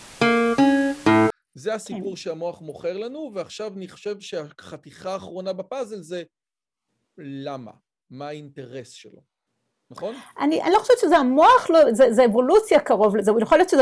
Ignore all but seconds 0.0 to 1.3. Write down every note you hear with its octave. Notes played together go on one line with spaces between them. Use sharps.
A#3
C#4
A2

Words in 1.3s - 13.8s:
זה הסיפור כן. שהמוח מוכר לנו, ועכשיו אני חושב שהחתיכה האחרונה בפאזל זה למה, מה האינטרס שלו, נכון? אני, אני לא חושבת שזה המוח, לא, זה, זה אבולוציה קרוב לזה, יכול להיות שזה